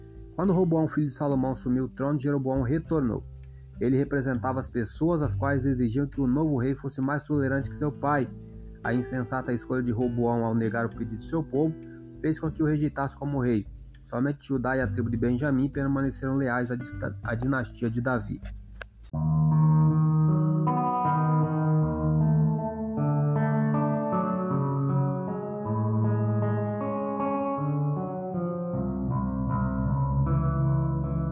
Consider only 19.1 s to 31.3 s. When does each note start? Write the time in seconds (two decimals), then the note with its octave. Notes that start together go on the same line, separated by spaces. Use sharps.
19.13 D#2
19.51 D#3
19.91 D#3
20.28 F#3
20.67 B3
21.05 D#3
21.43 D#3
21.82 D#2
22.20 A3
22.58 A3
22.97 D3
23.36 A3
23.74 D4
24.12 F#3
24.51 C#3
24.89 F#3
25.28 G#3
25.65 A2
26.04 G#3
26.42 G#3
26.81 C#4
27.20 C#4
27.58 D3
27.97 F#3
28.34 F3
28.73 C2
29.11 C2
29.50 C2
29.88 C#2
30.26 E3
30.65 C#2
31.04 E3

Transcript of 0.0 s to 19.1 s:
Quando Roboão, filho de Salomão, assumiu o trono, Jeroboão retornou. Ele representava as pessoas as quais exigiam que o novo rei fosse mais tolerante que seu pai. A insensata escolha de Roboão ao negar o pedido de seu povo fez com que o rejeitasse como rei. Somente Judá e a tribo de Benjamim permaneceram leais à dinastia de Davi.